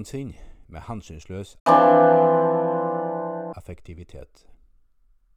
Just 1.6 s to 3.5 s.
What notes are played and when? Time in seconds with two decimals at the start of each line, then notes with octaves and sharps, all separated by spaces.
1.66 E3 F3 C4 D4